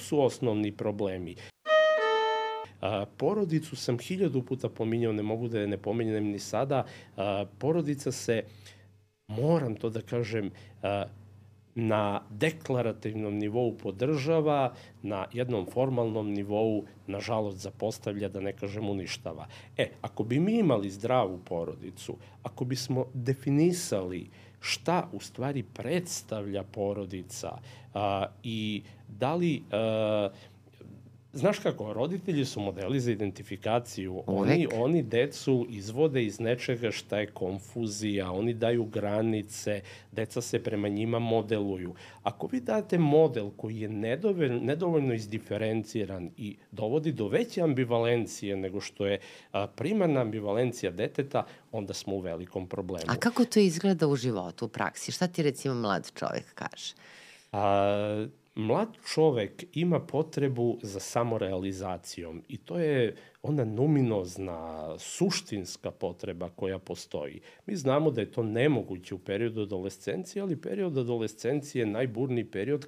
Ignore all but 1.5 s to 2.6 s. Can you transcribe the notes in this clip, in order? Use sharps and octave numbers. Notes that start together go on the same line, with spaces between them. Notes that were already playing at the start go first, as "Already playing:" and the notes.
D#5
A4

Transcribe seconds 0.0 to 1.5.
su osnovni problemi.